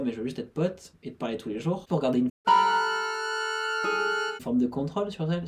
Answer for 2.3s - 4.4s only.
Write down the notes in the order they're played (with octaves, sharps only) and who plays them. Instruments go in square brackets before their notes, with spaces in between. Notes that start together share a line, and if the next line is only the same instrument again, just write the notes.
[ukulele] G4 A#5 B5 [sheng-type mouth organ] A4 F6 F#6
[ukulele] G#4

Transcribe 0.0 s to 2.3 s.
mais je veux juste être pote et te parler tous les jours, pour garder une